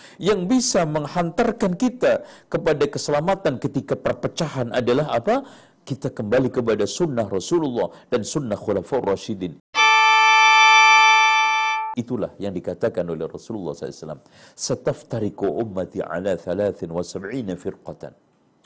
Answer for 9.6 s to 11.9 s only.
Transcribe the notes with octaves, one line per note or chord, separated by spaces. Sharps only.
A4 D6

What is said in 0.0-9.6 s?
Yang bisa menghantarkan kita kepada keselamatan ketika perpecahan adalah apa? kita kembali kepada sunnah Rasulullah dan sunnah khulafur Rashidin.